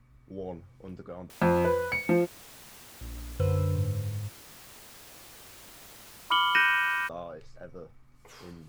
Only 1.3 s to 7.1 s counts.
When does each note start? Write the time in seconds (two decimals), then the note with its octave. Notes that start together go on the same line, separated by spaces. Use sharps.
1.42 F2
1.65 B4
1.92 C#7
2.09 F3
3.01 A#1
3.39 F#2 D3 B4 C5 E6
3.76 G#2
6.30 B5 D6 F6 C#7 F#7 G7
6.55 F#6 G6 A#6 C#7 D#7 E7